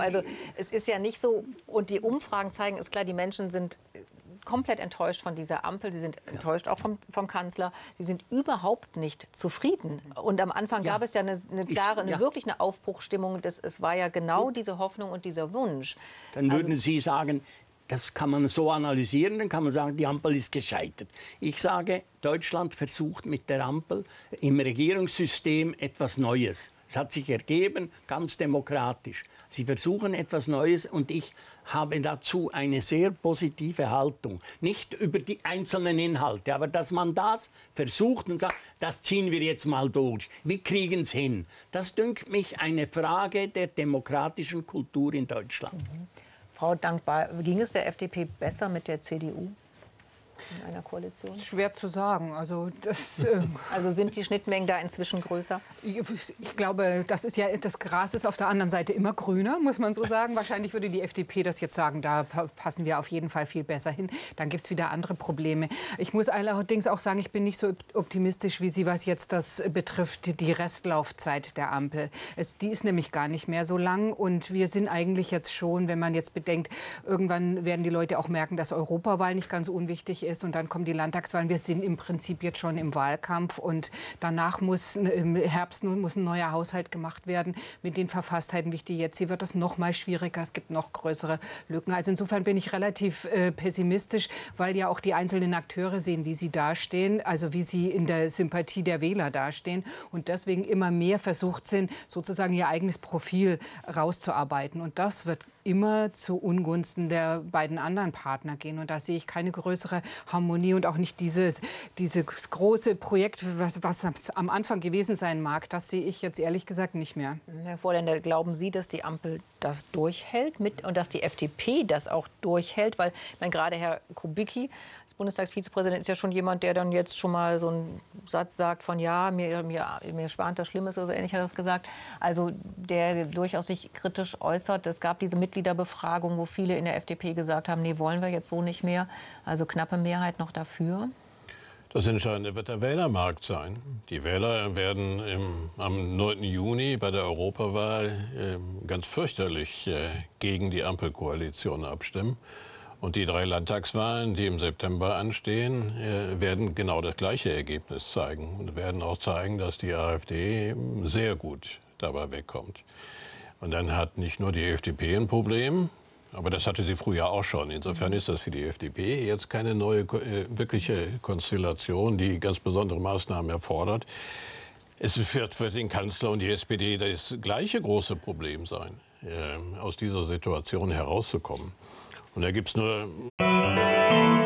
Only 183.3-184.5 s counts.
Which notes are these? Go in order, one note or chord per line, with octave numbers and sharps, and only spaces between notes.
F#3 B4 E5
G2 G3 E7
E4 A4 B4
E3 A#3 C6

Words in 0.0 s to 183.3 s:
Also es ist ja nicht so, und die Umfragen zeigen, ist klar, die Menschen sind komplett enttäuscht von dieser Ampel. Sie sind enttäuscht auch vom, vom Kanzler. Sie sind überhaupt nicht zufrieden. Und am Anfang ja. gab es ja eine, eine klare, eine, ja. wirklich eine Aufbruchstimmung. Das, es war ja genau diese Hoffnung und dieser Wunsch. Dann würden also, Sie sagen, das kann man so analysieren, dann kann man sagen, die Ampel ist gescheitert. Ich sage, Deutschland versucht mit der Ampel im Regierungssystem etwas Neues. Es hat sich ergeben, ganz demokratisch. Sie versuchen etwas Neues und ich habe dazu eine sehr positive Haltung. Nicht über die einzelnen Inhalte, aber dass man das versucht und sagt, das ziehen wir jetzt mal durch. Wir kriegen es hin. Das dünkt mich eine Frage der demokratischen Kultur in Deutschland. Mhm. Frau Dankbar, ging es der FDP besser mit der CDU? In einer Koalition? Schwer zu sagen. Also, das, äh also sind die Schnittmengen da inzwischen größer? Ich glaube, das ist ja das Gras ist auf der anderen Seite immer grüner, muss man so sagen. Wahrscheinlich würde die FDP das jetzt sagen, da passen wir auf jeden Fall viel besser hin. Dann gibt es wieder andere Probleme. Ich muss allerdings auch sagen, ich bin nicht so optimistisch wie Sie, was jetzt das betrifft, die Restlaufzeit der Ampel. Es, die ist nämlich gar nicht mehr so lang und wir sind eigentlich jetzt schon, wenn man jetzt bedenkt, irgendwann werden die Leute auch merken, dass Europawahl nicht ganz unwichtig ist. Und dann kommen die Landtagswahlen. Wir sind im Prinzip jetzt schon im Wahlkampf und danach muss im Herbst muss ein neuer Haushalt gemacht werden mit den Verfasstheiten, wie ich die jetzt sehe, wird das noch mal schwieriger. Es gibt noch größere Lücken. Also insofern bin ich relativ äh, pessimistisch, weil ja auch die einzelnen Akteure sehen, wie sie dastehen, also wie sie in der Sympathie der Wähler dastehen und deswegen immer mehr versucht sind, sozusagen ihr eigenes Profil rauszuarbeiten. Und das wird immer zu Ungunsten der beiden anderen Partner gehen. Und da sehe ich keine größere Harmonie und auch nicht dieses, dieses große Projekt, was, was am Anfang gewesen sein mag. Das sehe ich jetzt ehrlich gesagt nicht mehr. Herr Vorländer, glauben Sie, dass die Ampel das durchhält mit, und dass die FDP das auch durchhält? Weil wenn gerade Herr Kubicki Bundestagsvizepräsident ist ja schon jemand, der dann jetzt schon mal so einen Satz sagt von ja, mir, mir, mir schwant das Schlimmes oder so ähnlich hat er das gesagt. Also der durchaus sich kritisch äußert. Es gab diese Mitgliederbefragung, wo viele in der FDP gesagt haben, nee, wollen wir jetzt so nicht mehr. Also knappe Mehrheit noch dafür. Das Entscheidende wird der Wählermarkt sein. Die Wähler werden im, am 9. Juni bei der Europawahl äh, ganz fürchterlich äh, gegen die Ampelkoalition abstimmen. Und die drei Landtagswahlen, die im September anstehen, äh, werden genau das gleiche Ergebnis zeigen und werden auch zeigen, dass die AfD sehr gut dabei wegkommt. Und dann hat nicht nur die FDP ein Problem, aber das hatte sie früher auch schon. Insofern ist das für die FDP jetzt keine neue äh, wirkliche Konstellation, die ganz besondere Maßnahmen erfordert. Es wird für den Kanzler und die SPD das gleiche große Problem sein, äh, aus dieser Situation herauszukommen. Und da gibt es nur